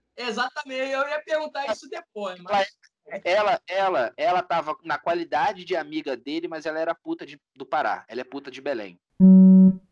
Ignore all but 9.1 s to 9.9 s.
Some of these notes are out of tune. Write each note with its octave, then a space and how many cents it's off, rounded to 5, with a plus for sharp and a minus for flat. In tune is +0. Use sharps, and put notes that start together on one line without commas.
F#3 +30